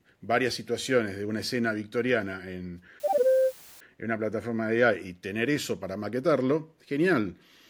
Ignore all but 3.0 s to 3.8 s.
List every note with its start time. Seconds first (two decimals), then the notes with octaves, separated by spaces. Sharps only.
3.04 D5
3.09 G5
3.14 D5
3.19 B4
3.24 C5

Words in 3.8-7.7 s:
una plataforma de AI y tener eso para maquetarlo, genial.